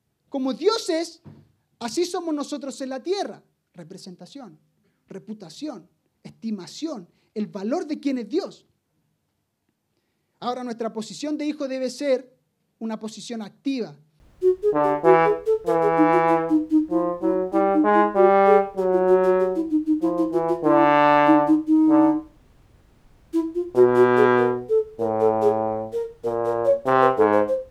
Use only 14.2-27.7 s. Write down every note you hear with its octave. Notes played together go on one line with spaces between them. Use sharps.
F#4
G#4
D3
G4
E3 F#4
G#4
A4
E3 A#4
G#4
D#4
F4
E4
D#4
D#4
F3 E4
F#3 E4
G3 E4
D#4
G#3
E4
G3 F#4
G#4
F#3 G4
F4
F#4
F#4
G4
E4
D#4
D#4
F3 E4
E4
E3 F4
F4
D3 E4
D#4
D#4
D#4
D3
E4
F4
B2 F#4
F#4
G#4
A#4
A4
A2 A#4
A4
G#4
A#4
A#2 A#4
A#4
C#5
C3 C5
B4
G#2 A4
C5
C5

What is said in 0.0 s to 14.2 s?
como Dios es, así somos nosotros en la tierra. Representación, reputación, estimación, el valor de quien es Dios. Ahora nuestra posición de hijo debe ser una posición activa